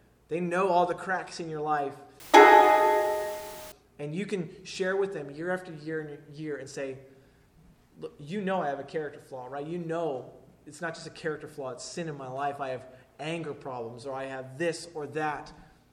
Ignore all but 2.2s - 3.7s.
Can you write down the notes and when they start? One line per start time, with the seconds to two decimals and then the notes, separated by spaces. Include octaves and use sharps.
2.34 F#4 G#4 A4 D#5